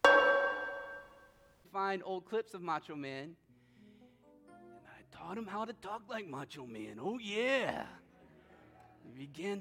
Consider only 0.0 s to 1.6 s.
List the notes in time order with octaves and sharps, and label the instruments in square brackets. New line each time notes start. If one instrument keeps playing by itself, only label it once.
[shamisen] C#5 [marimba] G6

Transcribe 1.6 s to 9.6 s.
find old clips of Macho Man And I taught him how to talk like Macho Man. Oh, yeah. He began